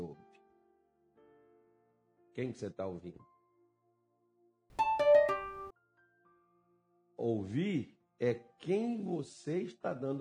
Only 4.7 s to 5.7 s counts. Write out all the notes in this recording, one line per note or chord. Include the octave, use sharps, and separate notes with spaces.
A5
D5
D#5
G4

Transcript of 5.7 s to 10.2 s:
Ouvir é quem você está dando